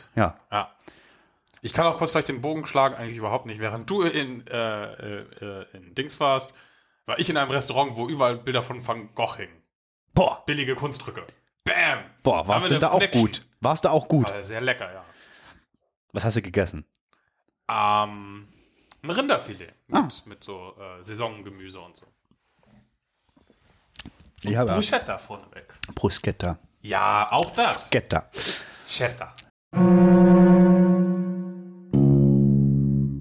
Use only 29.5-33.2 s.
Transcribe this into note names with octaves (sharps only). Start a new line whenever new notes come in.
F3 F#3
C#2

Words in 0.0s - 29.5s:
Ja. Ja. Ich kann auch kurz vielleicht den Bogen schlagen, eigentlich überhaupt nicht. Während du in, äh, äh, in Dings warst, war ich in einem Restaurant, wo überall Bilder von Van Gogh hingen. Boah, Billige Kunstdrücke. Bam! boah, war's denn da auch Connection. Gut? War's da auch gut? War sehr lecker, ja. Was hast du gegessen? Ähm, ein Rinderfilet mit, Ah. mit so äh, Saisongemüse und so. Habe Bruschetta vorneweg. Bruschetta. Ja, auch das. Sketta. Schetta.